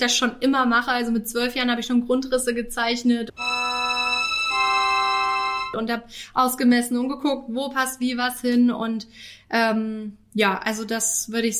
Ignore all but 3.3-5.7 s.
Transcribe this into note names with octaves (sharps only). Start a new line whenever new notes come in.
B3 E6
G4 C6